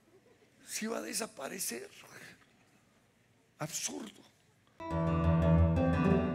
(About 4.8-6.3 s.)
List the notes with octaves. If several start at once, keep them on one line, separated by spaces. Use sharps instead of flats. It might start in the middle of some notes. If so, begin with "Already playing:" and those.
Already playing: E4
E2
D3
E2
E2
E2
E2 C4
D3 B3
G3
D3 A3